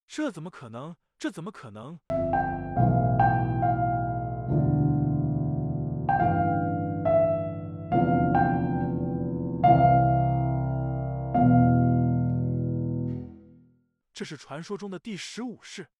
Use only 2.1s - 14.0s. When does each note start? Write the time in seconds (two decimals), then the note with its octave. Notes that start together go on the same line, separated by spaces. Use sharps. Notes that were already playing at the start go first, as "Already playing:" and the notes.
Already playing: G1 F2 E5
2.33 G5
2.76 B1 A2 E3 F5
3.20 G5
3.62 F5
4.48 E1 D2 D3
6.09 G5
6.20 A1 G2 D3 F5
7.05 E5
7.91 F1 E2 D3 F5
8.35 G5
9.63 C2 C3 E3 F5
11.34 E1 E2 B2 F5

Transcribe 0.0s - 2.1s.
这怎么可能？这怎么可能？